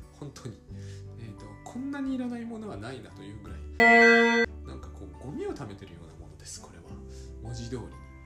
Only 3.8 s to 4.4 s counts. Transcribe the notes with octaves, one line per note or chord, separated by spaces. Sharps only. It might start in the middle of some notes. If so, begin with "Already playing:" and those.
Already playing: A#3 B6
G6